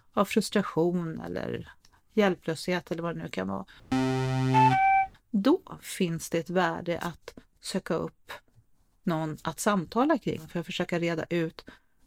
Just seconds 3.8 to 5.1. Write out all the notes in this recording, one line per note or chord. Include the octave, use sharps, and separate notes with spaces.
C3
A5
G5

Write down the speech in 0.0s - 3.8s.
av frustration eller hjälplöshet eller vad det nu kan vara.